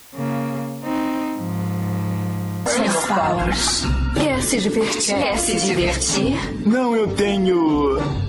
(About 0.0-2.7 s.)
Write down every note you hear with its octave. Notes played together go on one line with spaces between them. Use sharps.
C#3 A#3
C4 D#4
G#2 F3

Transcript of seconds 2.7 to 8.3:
Sr. Powers. Quer se divertir? Quer se divertir? Não, eu tenho.